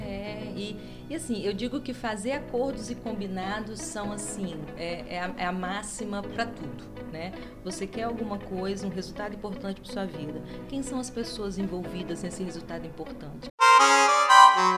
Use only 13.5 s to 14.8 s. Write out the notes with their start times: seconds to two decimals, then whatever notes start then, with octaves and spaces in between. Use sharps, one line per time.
13.61 A#4 C5
13.79 C#4 G#4
14.08 D5
14.29 G5 B5 C6
14.56 F#3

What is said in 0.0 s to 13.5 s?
É, e, e assim, eu digo que fazer acordos e combinados são assim, é, é, a, é a, máxima para tudo, né? Você quer alguma coisa, um resultado importante para sua vida. Quem são as pessoas envolvidas nesse resultado importante?